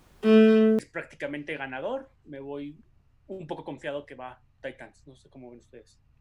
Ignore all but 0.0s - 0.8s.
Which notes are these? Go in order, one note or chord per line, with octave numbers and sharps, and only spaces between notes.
A3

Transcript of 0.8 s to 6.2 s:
es prácticamente ganador, me voy un poco confiado que va Titans. No sé cómo ven ustedes.